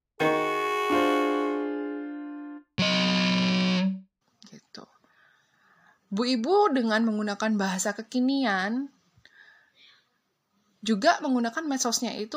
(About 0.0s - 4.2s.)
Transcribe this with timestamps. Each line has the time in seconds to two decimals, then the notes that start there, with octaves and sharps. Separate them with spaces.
0.20 D#3 F#4 G#4
0.90 D4 F4 C5
2.79 F#3 D#5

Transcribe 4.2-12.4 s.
Gitu. Bu Ibu dengan menggunakan bahasa kekinian juga menggunakan medsosnya itu